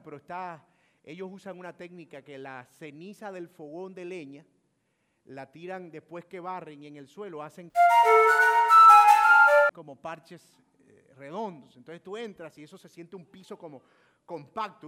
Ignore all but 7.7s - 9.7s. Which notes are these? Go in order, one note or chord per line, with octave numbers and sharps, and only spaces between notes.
F5
A#5
A4
F#6
A#5
E6
G#5
A5
F6
D5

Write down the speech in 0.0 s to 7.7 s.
pero está, ellos usan una técnica que la ceniza del fogón de leña, la tiran después que barren y en el suelo hacen